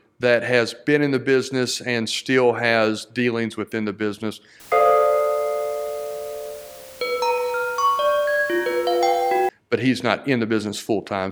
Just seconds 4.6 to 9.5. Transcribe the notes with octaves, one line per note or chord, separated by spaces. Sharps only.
A4 C5 D5 F5 D#6 C7
B4
A#5
A#5
F6
C#6
D5
G#6
F4
B4
F5
G5
F#4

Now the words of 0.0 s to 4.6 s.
that has been in the business and still has dealings within the business,